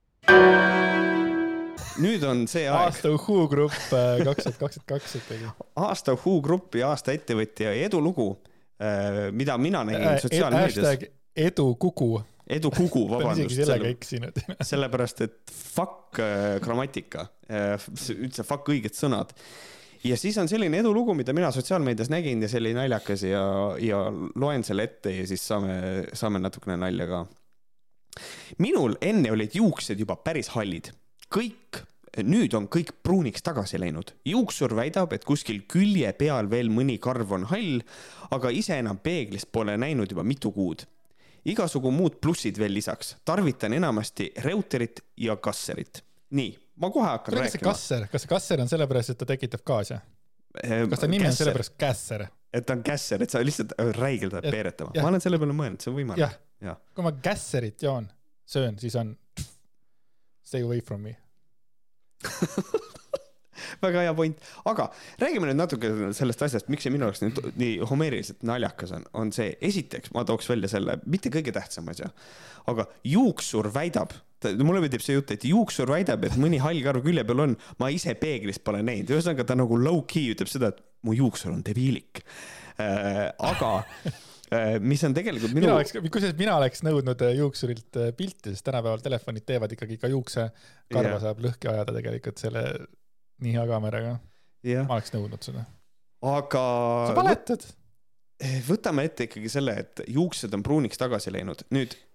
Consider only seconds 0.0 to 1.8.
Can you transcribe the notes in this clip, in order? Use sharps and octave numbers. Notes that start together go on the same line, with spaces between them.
F#3 E4 F#4 A#4 B4 D5 G6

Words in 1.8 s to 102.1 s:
nüüd on see aeg. aasta Who Grupp kaks tuhat kakskümmend kaks ikkagi. aasta Who Gruppi aasta ettevõtja edulugu Äh, mida mina nägin äh, sotsiaalmeedias. edu kuku. edu kuku, vabandust. sellega eksinud. sellepärast, et fuck äh, grammatika, üldse fuck õiged sõnad ja siis on selline edulugu, mida mina sotsiaalmeedias nägin ja see oli naljakas ja, ja loen selle ette ja siis saame, saame natukene nalja ka. minul enne olid juuksed juba päris hallid, kõik nüüd on kõik pruuniks tagasi läinud. juuksur väidab, et kuskil külje peal veel mõni karv on hall, aga ise enam peeglist pole näinud juba mitu kuud. igasugu muud plussid veel lisaks, tarvitan enamasti Reuterit ja Kasserit. nii, ma kohe hakkan Tule, rääkima. kasser, kas see kasser on sellepärast, et ta tekitab gaasi? Ehm, kas ta nimi on sellepärast Kässer? et ta on Kässer, et sa lihtsalt räigelt hakkad peeretama. ma olen selle peale mõelnud, see on võimalik. kui ma Kässerit joon, söön, siis on stay away from me väga hea point, aga räägime nüüd natuke sellest asjast, miks see minu jaoks nii, nii homeeriliselt naljakas on, on see, esiteks ma tooks välja selle, mitte kõige tähtsam asja, aga juuksur väidab, mulle meeldib see jutt, et juuksur väidab, et mõni hall karv külje peal on, ma ise peeglist pole näinud, ühesõnaga ta nagu low-key ütleb seda, et mu juuksur on debiilik äh,. aga mis on tegelikult minu. mina oleks, kusjuures mina oleks nõudnud äh, juuksurilt äh, pilti, sest tänapäeval telefonid teevad ikkagi ka juuksekarva yeah. saab lõhki ajada tegelikult selle nii hea kaameraga yeah.. ma oleks nõudnud seda. aga. sa valetad. võtame ette ikkagi selle, et juuksed on pruuniks tagasi läinud, nüüd